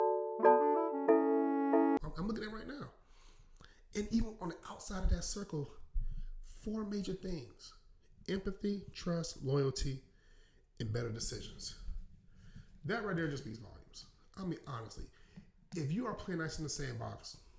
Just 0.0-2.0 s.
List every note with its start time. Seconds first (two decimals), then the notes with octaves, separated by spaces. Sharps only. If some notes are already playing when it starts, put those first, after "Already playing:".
Already playing: F#4 A4 D5 A5
0.39 A3
0.43 B3 F#4 A4 D5 A5
0.60 D4
0.76 E4
0.92 C#4
1.08 C#4 E4 A4 E5
1.73 E4 A4 E5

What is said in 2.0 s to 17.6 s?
I'm, I'm looking at right now, and even on the outside of that circle, four major things: empathy, trust, loyalty, and better decisions. That right there just speaks volumes. I mean, honestly, if you are playing nice in the sandbox